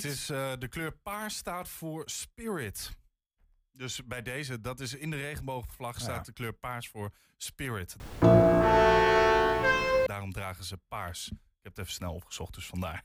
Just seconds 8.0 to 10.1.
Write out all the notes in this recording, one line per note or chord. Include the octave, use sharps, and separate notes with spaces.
A#1 E5
A3 F#4 A4
C5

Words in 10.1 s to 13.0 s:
Daarom dragen ze paars. Ik heb het even snel opgezocht, dus vandaar.